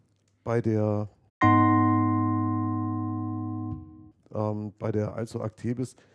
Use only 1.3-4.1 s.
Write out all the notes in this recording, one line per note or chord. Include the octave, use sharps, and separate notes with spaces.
G#2 B3 D#4 F#5 C6 A#6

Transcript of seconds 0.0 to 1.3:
bei der,